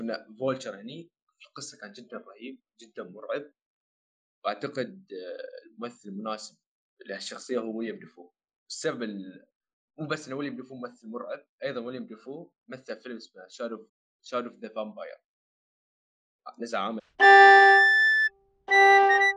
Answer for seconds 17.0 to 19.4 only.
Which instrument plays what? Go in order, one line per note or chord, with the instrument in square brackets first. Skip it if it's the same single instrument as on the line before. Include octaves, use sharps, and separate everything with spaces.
[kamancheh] G4 [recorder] A6
[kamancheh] G4 [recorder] B6
[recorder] A#6
B6